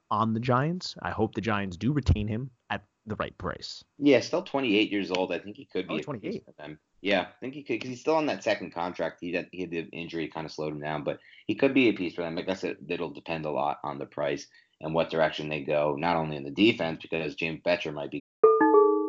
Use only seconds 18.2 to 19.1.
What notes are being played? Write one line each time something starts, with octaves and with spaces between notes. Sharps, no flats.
A4
D#4
G#4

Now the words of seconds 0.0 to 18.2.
on the Giants. I hope the Giants do retain him at the right price. Yeah, still 28 years old. I think he could be oh, 28. Yeah, I think he could because he's still on that second contract. He had, he had the injury kind of slowed him down, but he could be a piece for them. I guess it, it'll depend a lot on the price and what direction they go, not only in the defense because James Bettcher might be